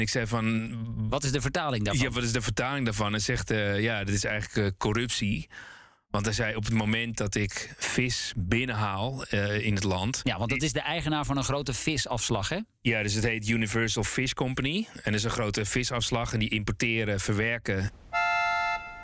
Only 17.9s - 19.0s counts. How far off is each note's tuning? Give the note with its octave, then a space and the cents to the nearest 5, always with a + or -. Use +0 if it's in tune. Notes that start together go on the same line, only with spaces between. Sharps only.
F5 +0 A5 +0 E6 +0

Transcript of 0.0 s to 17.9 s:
ik zei van... Wat is de vertaling daarvan? Ja, wat is de vertaling daarvan? Hij zegt, uh, ja, dit is eigenlijk uh, corruptie. Want hij zei, op het moment dat ik vis binnenhaal uh, in het land... Ja, want dat is de eigenaar van een grote visafslag, hè? Ja, dus het heet Universal Fish Company. En dat is een grote visafslag. En die importeren, verwerken